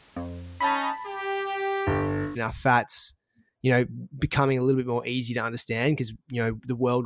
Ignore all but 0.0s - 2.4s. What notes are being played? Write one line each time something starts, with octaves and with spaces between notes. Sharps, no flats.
F2
C#4 D#4 A5 B5
G4
G1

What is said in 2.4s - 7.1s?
and our fats you know, becoming a little bit more easy to understand because, you know, the world